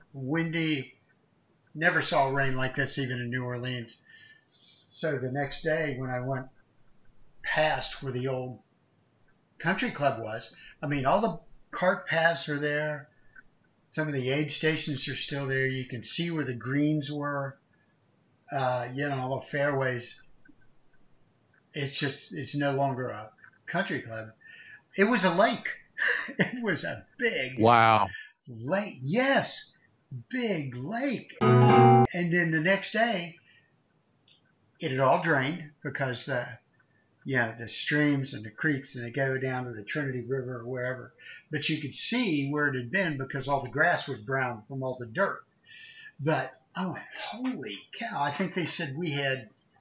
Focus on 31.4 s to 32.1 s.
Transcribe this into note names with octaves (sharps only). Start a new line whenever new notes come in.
B2 A3 B3
C#4
B2 A#3 C4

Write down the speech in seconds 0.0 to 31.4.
Windy, never saw rain like this even in New Orleans. So the next day when I went past where the old country club was, I mean all the cart paths are there. Some of the aid stations are still there. You can see where the greens were. Uh, you know, all the fairways. It's just, it's no longer a country club. It was a lake. it was a big Wow. lake. Yes, big lake.